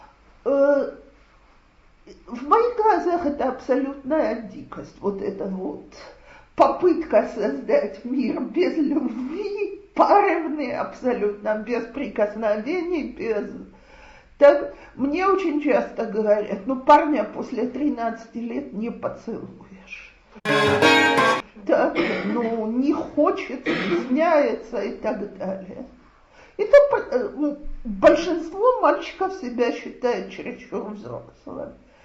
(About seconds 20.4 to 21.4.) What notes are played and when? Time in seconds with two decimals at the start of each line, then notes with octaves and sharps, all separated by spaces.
20.45 C#3 G#3
20.67 B1 G2
20.82 A#3 C#4 D#4 A#4 C#5
21.17 B2 A3 C6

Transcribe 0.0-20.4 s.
э, в моих глазах это абсолютная дикость, вот эта вот попытка создать мир без любви, порывный абсолютно, без прикосновений, без... Так, мне очень часто говорят, ну парня после 13 лет не поцелуешь.